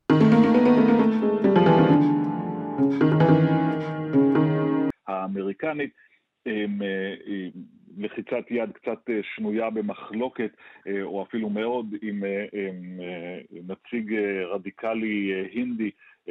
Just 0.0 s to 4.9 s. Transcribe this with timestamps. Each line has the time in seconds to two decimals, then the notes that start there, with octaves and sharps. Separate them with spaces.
0.10 D#3
0.20 A3
0.32 A#3
0.44 A#3
0.54 B3
0.65 B3
0.77 A3
0.88 A#3
0.99 A3
1.22 G#3
1.44 G3
1.56 F3
1.66 E3
1.78 D#3
1.89 D3
2.78 C#3
3.01 D#3
3.12 D#3
3.20 E3
3.29 D#3
4.13 C#3
4.35 D#3